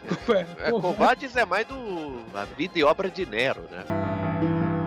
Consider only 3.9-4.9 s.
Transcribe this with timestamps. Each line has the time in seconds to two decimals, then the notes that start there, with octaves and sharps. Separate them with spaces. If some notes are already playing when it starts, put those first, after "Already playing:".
Already playing: G2 E3 E4
4.03 A1
4.23 A1
4.42 E3
4.61 G2